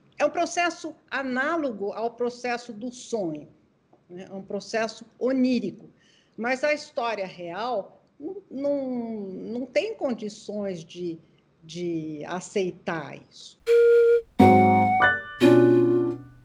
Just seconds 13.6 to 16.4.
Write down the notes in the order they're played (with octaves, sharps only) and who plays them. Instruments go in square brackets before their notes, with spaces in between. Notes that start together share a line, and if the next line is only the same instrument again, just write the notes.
[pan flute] A#4
[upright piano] G#2 F#3 C4 [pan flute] F#5
[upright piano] D6 F#6 A6
[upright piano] B2 C#4 D4 [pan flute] F4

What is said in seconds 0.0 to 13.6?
É um processo análogo ao processo do sonho, né? é um processo onírico. Mas a história real não, não, não tem condições de, de aceitar isso.